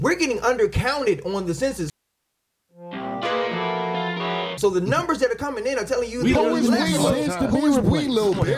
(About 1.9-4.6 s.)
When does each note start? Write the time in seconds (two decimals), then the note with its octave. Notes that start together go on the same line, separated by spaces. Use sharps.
2.72 F3
2.93 C2 A#2 G4
3.23 A#3 F4 G#4 A#4 B4 D5 D#5 F5
3.51 E3 F3 E4 F#4 A4
3.95 F4
4.17 E4 F#4 G#4 A#4 C#5